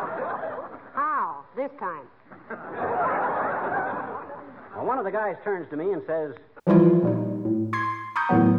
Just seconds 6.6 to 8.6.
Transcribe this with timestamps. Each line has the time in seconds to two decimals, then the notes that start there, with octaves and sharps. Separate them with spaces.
6.67 E3 F3 G3 E4 F4
7.03 A#2 G3 D#4
7.45 A2
7.73 C6 G#6 C7
8.16 A#5 B5 C#6 D#6 G6
8.29 E2 A2 D#3 F#3 B3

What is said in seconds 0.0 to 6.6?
How? This time. Well, one of the guys turns to me and says,